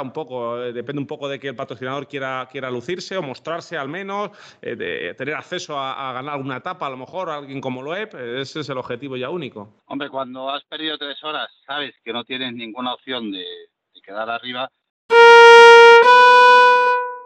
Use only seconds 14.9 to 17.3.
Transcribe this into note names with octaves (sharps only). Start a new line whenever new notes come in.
A#4
B4